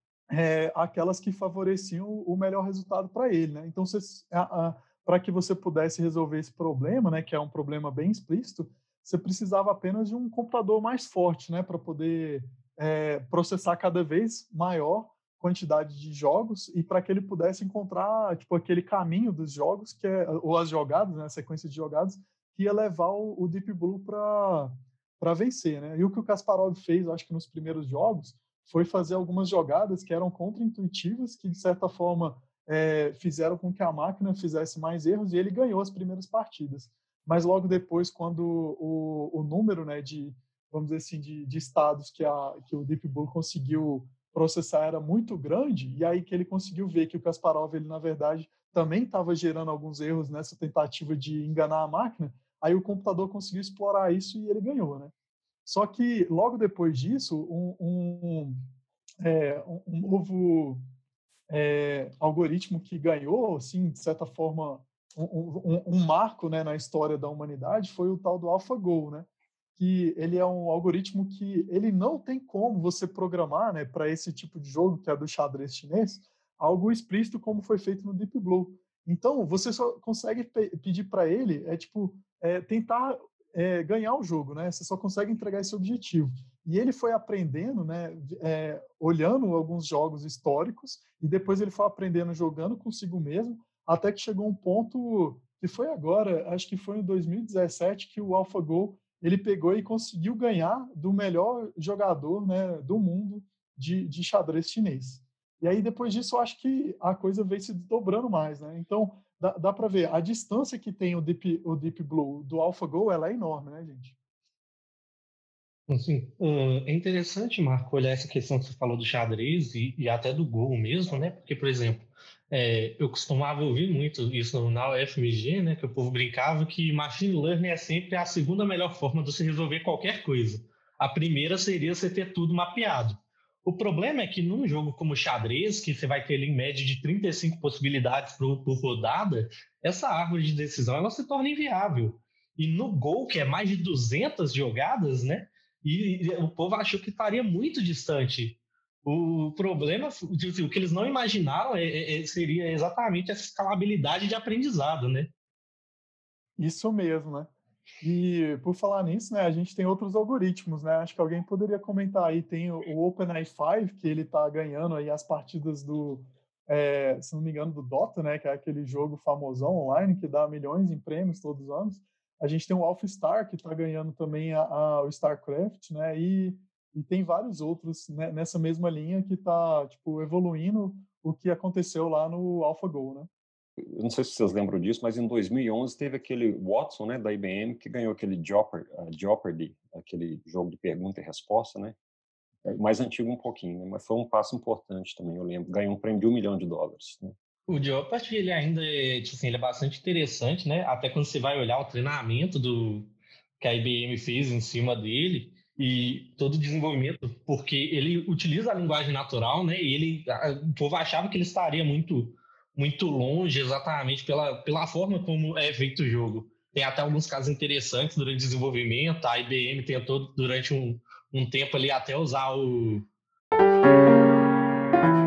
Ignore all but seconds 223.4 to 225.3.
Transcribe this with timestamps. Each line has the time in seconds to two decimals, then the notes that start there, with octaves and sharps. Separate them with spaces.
223.52 A4
223.59 G3 G4
223.83 C#3 C#4
224.07 A#3
224.93 F4
225.03 E3 E4